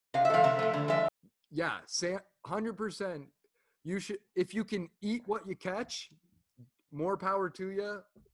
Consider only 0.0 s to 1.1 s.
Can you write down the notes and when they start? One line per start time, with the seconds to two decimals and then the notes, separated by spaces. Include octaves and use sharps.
0.14 C3 F5
0.25 E5
0.30 F3 A3 F5
0.44 C3 E5
0.59 F3 A3
0.74 D3
0.88 F3 G#3 E5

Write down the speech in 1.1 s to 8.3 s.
yeah, Sam, hundred percent. You should, if you can eat what you catch, more power to you.